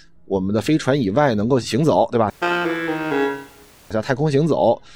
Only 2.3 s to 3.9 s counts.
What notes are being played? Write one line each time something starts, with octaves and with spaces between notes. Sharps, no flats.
F3
E3
D#3
C#3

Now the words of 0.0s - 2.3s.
我们的飞船以外能够行走，对吧？